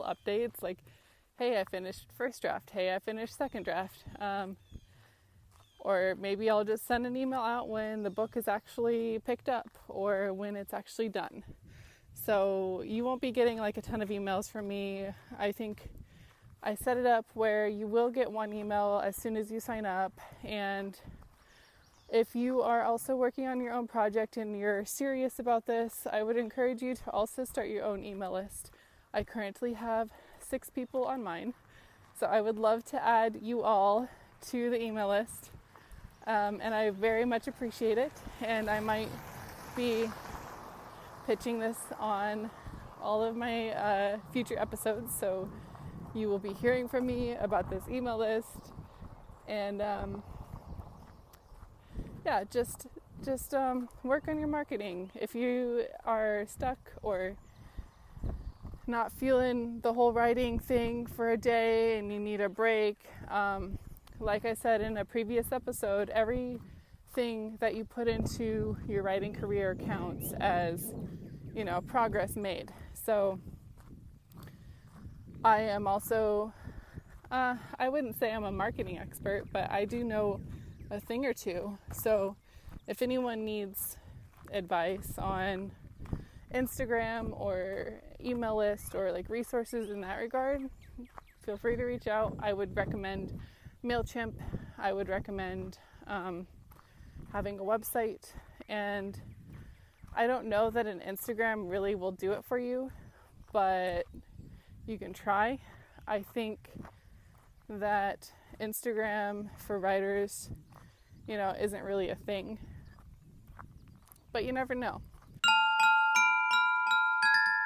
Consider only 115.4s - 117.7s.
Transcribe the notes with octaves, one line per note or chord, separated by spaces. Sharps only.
A5 F6 F7
A5 F6
B5 F6 D7
B5 F6
A5 F6
A5 F6 G#6
A6
A6